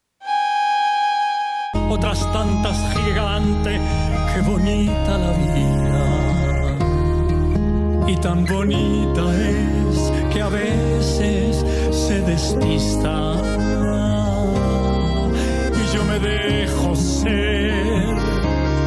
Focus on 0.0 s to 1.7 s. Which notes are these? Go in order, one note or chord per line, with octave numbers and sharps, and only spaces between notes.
G5 G#5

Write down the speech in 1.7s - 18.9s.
otras tantas gigante. Qué bonita la vida. Y tan bonita es que a veces se despista. Y yo me dejo ser.